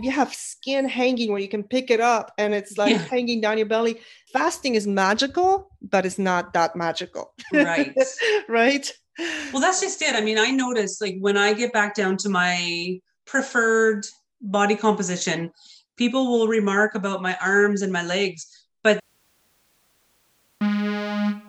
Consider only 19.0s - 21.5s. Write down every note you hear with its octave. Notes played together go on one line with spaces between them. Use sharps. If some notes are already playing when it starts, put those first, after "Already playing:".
G#3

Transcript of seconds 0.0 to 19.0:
if you have skin hanging where you can pick it up and it's like yeah. hanging down your belly, fasting is magical, but it's not that magical. Right. right. Well, that's just it. I mean, I notice like when I get back down to my preferred body composition, people will remark about my arms and my legs, but